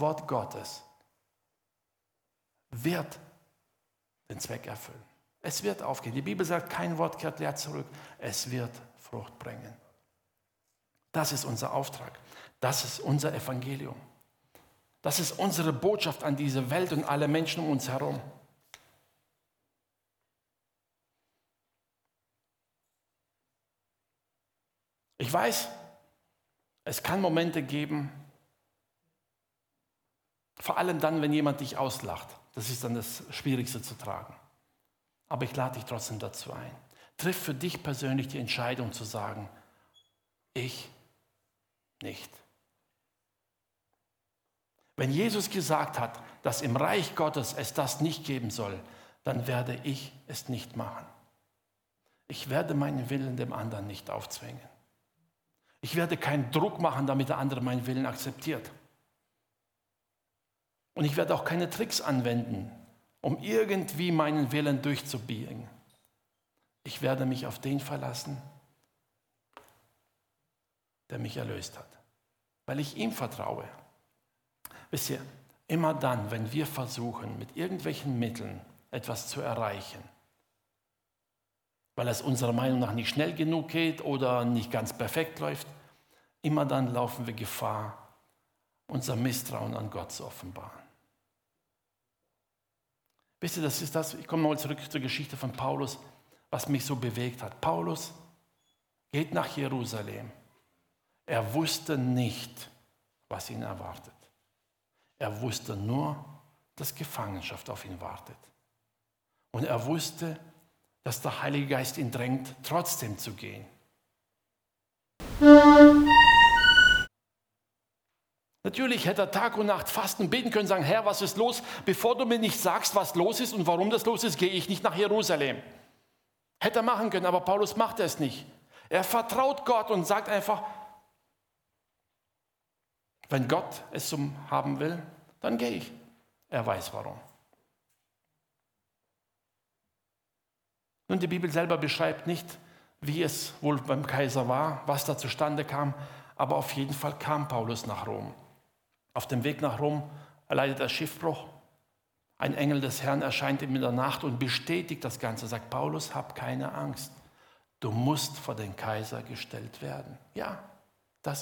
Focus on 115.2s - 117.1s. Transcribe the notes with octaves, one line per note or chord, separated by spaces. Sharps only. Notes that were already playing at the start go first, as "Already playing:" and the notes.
D4
A#5
F#6